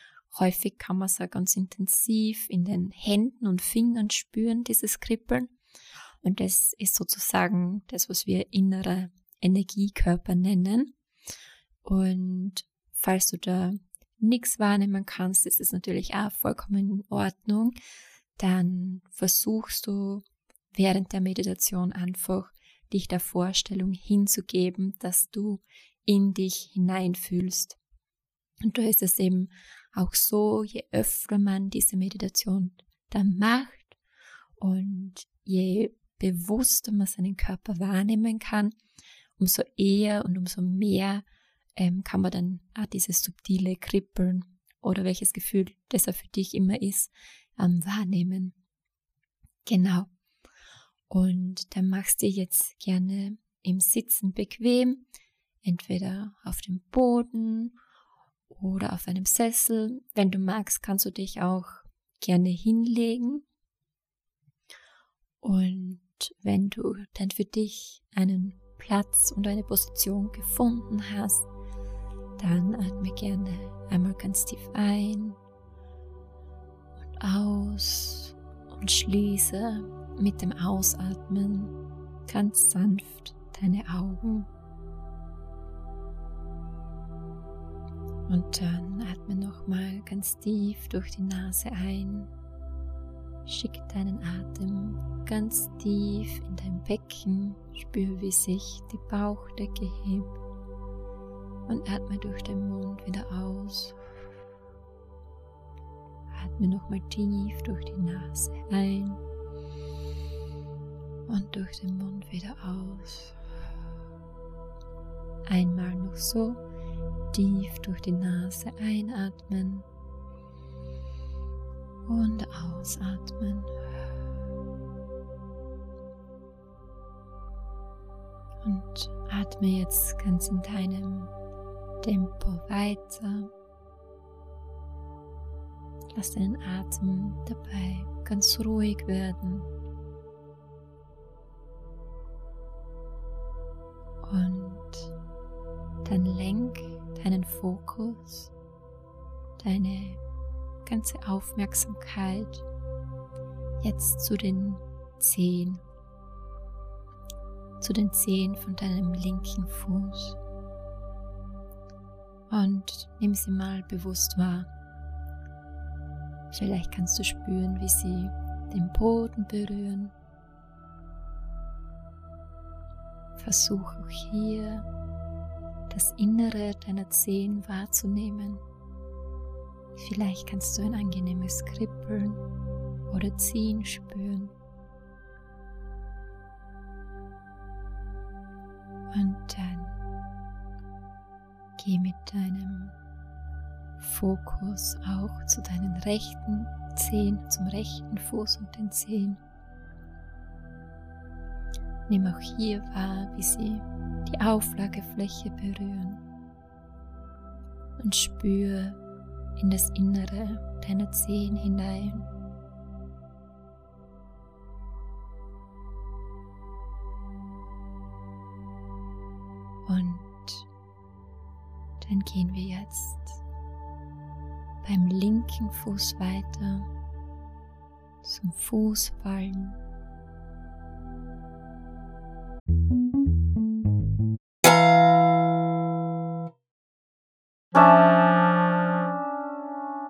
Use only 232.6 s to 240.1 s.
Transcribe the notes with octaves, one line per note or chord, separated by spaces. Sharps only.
E2
B3
C#4
E2
A3
G#2
G#1
A2
E3 F5 G#5 A#5
F3 C#4 D4 E5